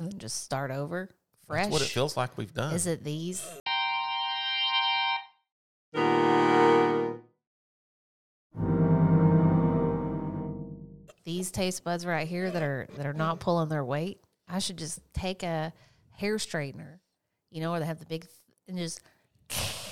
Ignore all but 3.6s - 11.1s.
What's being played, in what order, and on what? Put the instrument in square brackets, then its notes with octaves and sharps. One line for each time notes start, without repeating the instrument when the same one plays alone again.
[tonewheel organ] G5 A#5 C6
[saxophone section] A#2 D#3 G3 B3 F#4 A#4
[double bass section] G1 F#2 C3 D#3 E3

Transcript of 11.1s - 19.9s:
these taste buds right here that are that are not pulling their weight? I should just take a hair straightener, you know, where they have the big th- and just